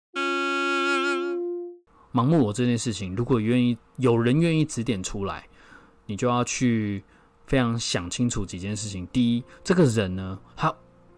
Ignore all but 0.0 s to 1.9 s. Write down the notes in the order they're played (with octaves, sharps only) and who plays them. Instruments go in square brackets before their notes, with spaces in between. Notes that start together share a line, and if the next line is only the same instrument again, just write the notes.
[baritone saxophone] C#4 [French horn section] F4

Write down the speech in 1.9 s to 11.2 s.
盲目我这件事情，如果愿意有人愿意指点出来，你就要去非常想清楚几件事情。第一，这个人呢，他